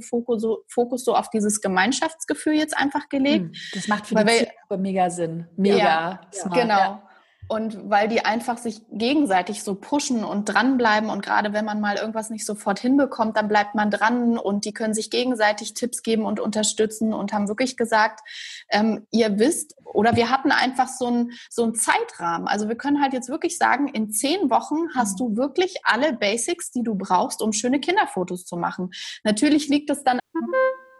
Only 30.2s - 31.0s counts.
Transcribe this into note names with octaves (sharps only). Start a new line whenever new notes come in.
E4
A#3
F4
C5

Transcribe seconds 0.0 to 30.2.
Fokus so, Fokus so auf dieses Gemeinschaftsgefühl jetzt einfach gelegt. Mhm. Das macht für die wir, mega Sinn. Mega. Ja, smart. genau. Ja. Und weil die einfach sich gegenseitig so pushen und dranbleiben und gerade wenn man mal irgendwas nicht sofort hinbekommt, dann bleibt man dran und die können sich gegenseitig Tipps geben und unterstützen und haben wirklich gesagt, ähm, ihr wisst oder wir hatten einfach so einen so einen Zeitrahmen. Also wir können halt jetzt wirklich sagen, in zehn Wochen hast du wirklich alle Basics, die du brauchst, um schöne Kinderfotos zu machen. Natürlich liegt es dann